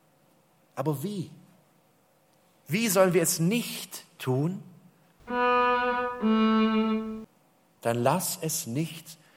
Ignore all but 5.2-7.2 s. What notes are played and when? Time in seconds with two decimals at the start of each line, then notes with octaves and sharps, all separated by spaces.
5.31 B3
6.22 A3